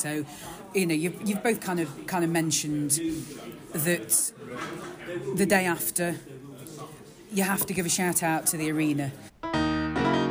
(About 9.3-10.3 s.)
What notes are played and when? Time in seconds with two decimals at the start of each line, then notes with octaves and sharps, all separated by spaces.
9.43 E4
9.53 D#2 D#4
9.96 C#3 F#3 A#3 F#4
10.05 E4
10.13 D#4